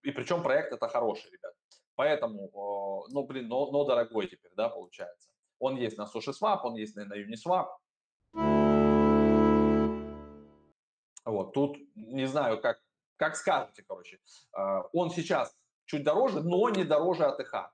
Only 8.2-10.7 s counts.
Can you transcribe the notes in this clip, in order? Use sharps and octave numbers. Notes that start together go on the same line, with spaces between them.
D2 E4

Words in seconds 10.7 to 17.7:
Вот, тут не знаю, как как скажете, короче. А, он сейчас чуть дороже, но не дороже АТХ.